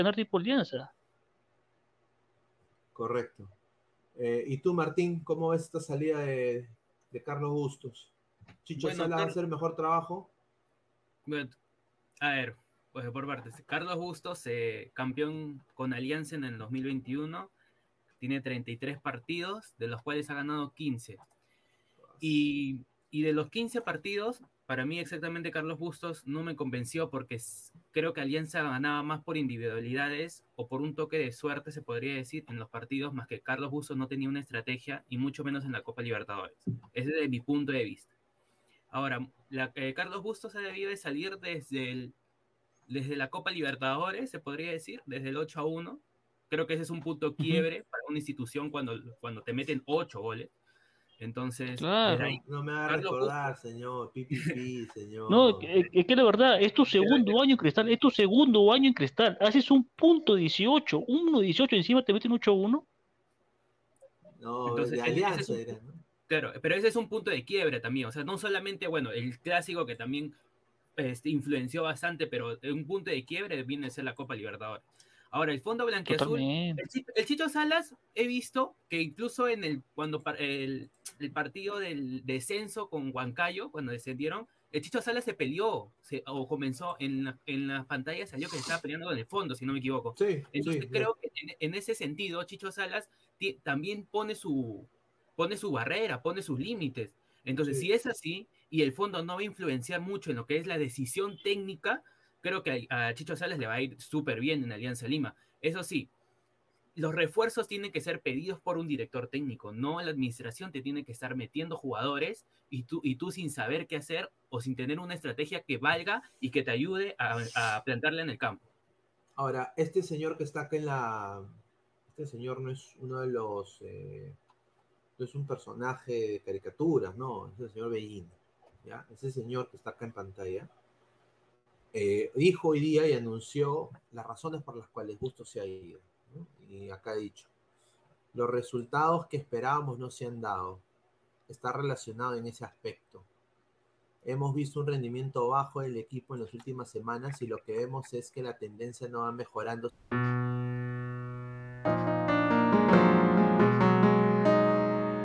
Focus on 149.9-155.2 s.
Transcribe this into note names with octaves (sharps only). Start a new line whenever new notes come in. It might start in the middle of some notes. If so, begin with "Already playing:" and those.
B2
A#2 F3 D#4
D#4
D4
A#3
G#3
F#3
F3
G#3
B2 G#3
F#3
G#3
D#4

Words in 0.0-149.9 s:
ganar tiempo Alianza. Correcto. Eh, ¿Y tú, Martín, cómo ves esta salida de, de Carlos Bustos? ¿Chicho Bueno, Sala va a hacer mejor trabajo? Bueno, A ver, Pues por partes. Carlos Bustos, eh, campeón con Alianza en el 2021, tiene 33 partidos, de los cuales ha ganado 15. Y, y de los 15 partidos, para mí exactamente Carlos Bustos no me convenció porque creo que Alianza ganaba más por individualidades o por un toque de suerte, se podría decir, en los partidos, más que Carlos Bustos no tenía una estrategia y mucho menos en la Copa Libertadores. Ese es desde mi punto de vista. Ahora, eh, Carlos Bustos ha debido de salir desde, el, desde la Copa Libertadores, se podría decir, desde el 8 a 1. Creo que ese es un punto quiebre para una institución cuando, cuando te meten 8 goles. Entonces, no me va a recordar, señor, pipi, señor. No, es que la verdad, es tu segundo año en Cristal, es tu segundo año en Cristal. Haces un punto 18, 1-18, encima te meten 8-1. No, Entonces, de alianza era, ¿no? Claro, pero ese es un punto de quiebre también. O sea, no solamente, bueno, el clásico que también este, influenció bastante, pero un punto de quiebre viene a ser la Copa Libertadores. Ahora, el fondo blanqueazul, el, el, Chicho Salas, he visto que incluso en el cuando el, el partido del descenso con Huancayo, cuando descendieron, el Chicho Salas se peleó, o comenzó en la, en las pantallas, salió que se estaba peleando con el fondo, si no me equivoco. Sí, Entonces creo que en, ese sentido, Chicho Salas también pone su, pone su barrera, pone sus límites. Entonces, si es así, y el fondo no va a influenciar mucho en lo que es la decisión técnica, creo que a, Chicho Salas le va a ir súper bien en Alianza Lima. Eso sí, los refuerzos tienen que ser pedidos por un director técnico, no la administración te tiene que estar metiendo jugadores y tú, y tú sin saber qué hacer o sin tener una estrategia que valga y que te ayude a, plantarla en el campo. Ahora, este señor que está acá en la... Este señor no es uno de los... Eh, es un personaje de caricaturas, no, es el señor Bellín. ¿ya? Ese señor que está acá en pantalla eh, dijo hoy día y anunció las razones por las cuales Gusto se ha ido. Y acá ha dicho, los resultados que esperábamos no se han dado. Está relacionado en ese aspecto. Hemos visto un rendimiento bajo del equipo en las últimas semanas y lo que vemos es que la tendencia no va mejorando,